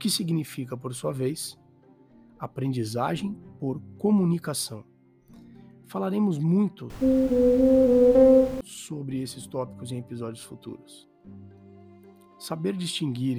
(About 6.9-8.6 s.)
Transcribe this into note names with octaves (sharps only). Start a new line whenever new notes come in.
C4
B3
C4
B3
C4